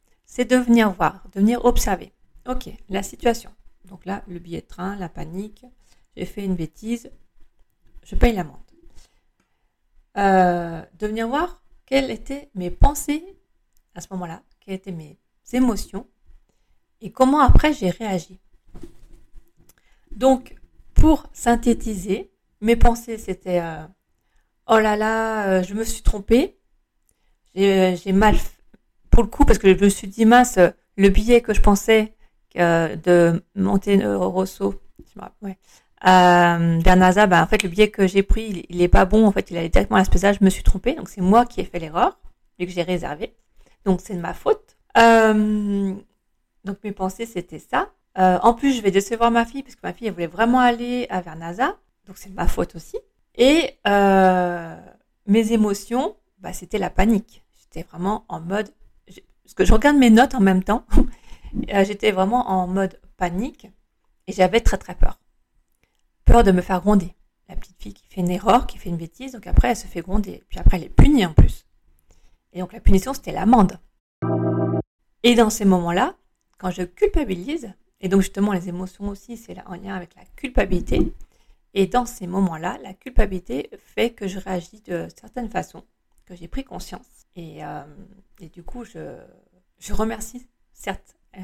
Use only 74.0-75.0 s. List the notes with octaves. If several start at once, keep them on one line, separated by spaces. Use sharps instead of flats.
A#2 F3 D#4 E4 G4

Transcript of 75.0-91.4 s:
Et dans ces moments-là, quand je culpabilise, et donc justement les émotions aussi, c'est en lien avec la culpabilité. Et dans ces moments-là, la culpabilité fait que je réagis de certaines façons, que j'ai pris conscience. Et, euh, du coup, je, je remercie, certes,